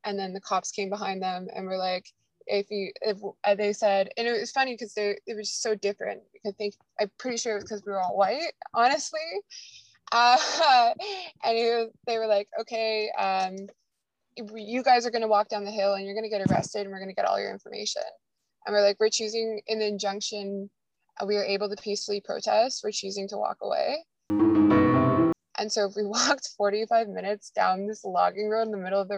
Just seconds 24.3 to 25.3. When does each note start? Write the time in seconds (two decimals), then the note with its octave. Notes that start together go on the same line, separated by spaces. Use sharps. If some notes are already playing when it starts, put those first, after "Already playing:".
Already playing: G#2
24.39 A2
24.55 G#2
24.70 B2
24.94 C3
25.17 E3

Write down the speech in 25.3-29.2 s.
And so we walked 45 minutes down this logging road in the middle of the